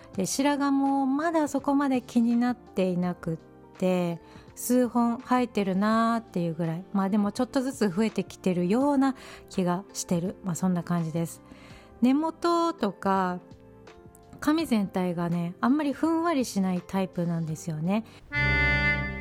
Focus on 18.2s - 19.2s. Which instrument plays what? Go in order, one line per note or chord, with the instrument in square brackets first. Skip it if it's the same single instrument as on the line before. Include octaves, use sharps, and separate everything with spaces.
[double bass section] C2 C#3 G3 [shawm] D4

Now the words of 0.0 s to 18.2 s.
で白髪もまだそこまで気になっていなくって数本生えてるなーっていうぐらい。まあでもちょっとずつ増えてきてるような気がしてる。まあそんな感じです。根元とか髪全体がねあんまりふんわりしないタイプなんですよね。